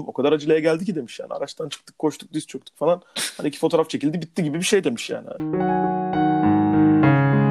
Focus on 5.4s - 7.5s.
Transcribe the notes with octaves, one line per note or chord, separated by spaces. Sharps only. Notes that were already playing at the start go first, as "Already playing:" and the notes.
Already playing: D#3
F#3
F#5
G#5
F#3
D#3 F#5
G#2
D#3
C#3
G#3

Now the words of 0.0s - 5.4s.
O kadar aceleye geldi ki demiş yani. Araçtan çıktık, koştuk, diz çöktük falan. Hani iki fotoğraf çekildi, bitti gibi bir şey demiş yani.